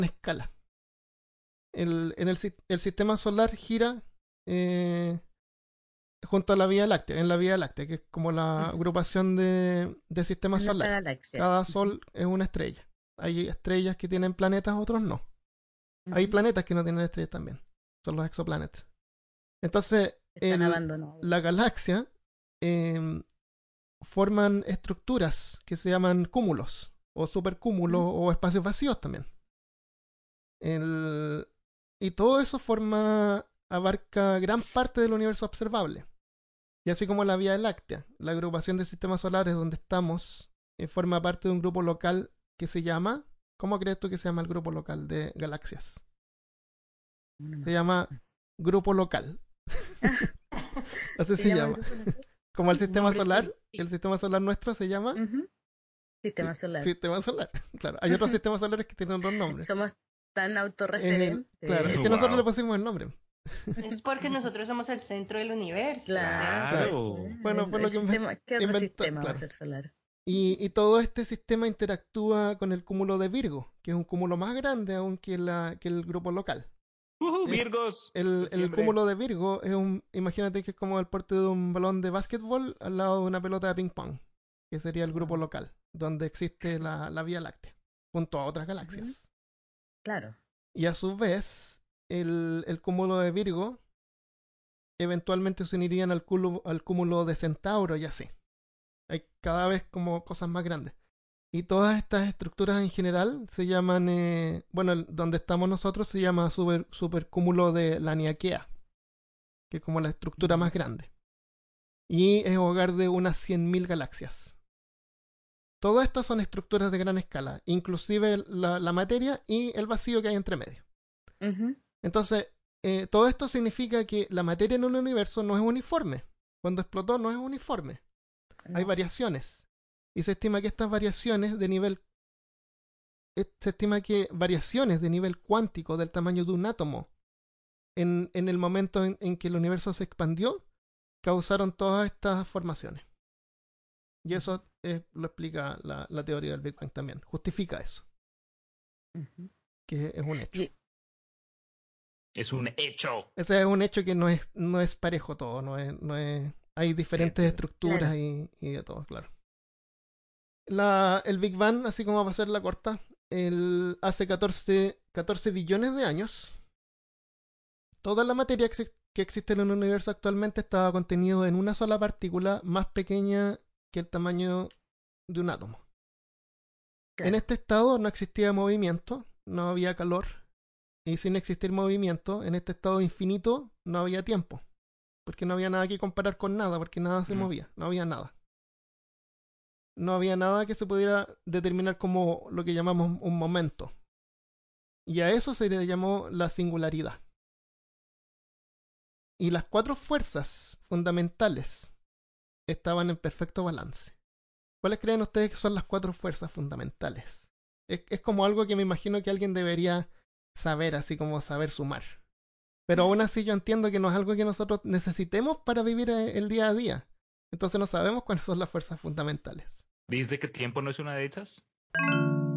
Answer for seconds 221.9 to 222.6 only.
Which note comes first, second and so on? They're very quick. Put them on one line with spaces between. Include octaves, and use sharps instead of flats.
E3 C#4 A3 D3 F4